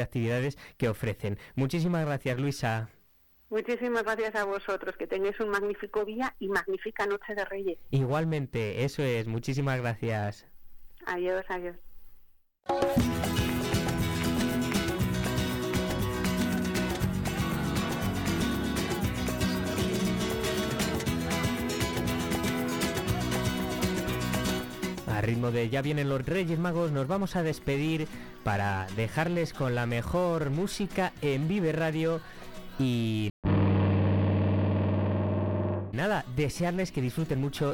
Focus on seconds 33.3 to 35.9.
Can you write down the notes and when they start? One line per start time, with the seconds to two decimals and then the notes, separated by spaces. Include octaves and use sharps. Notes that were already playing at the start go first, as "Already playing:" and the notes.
33.45 G2 D#3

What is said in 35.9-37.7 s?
nada, desearles que disfruten mucho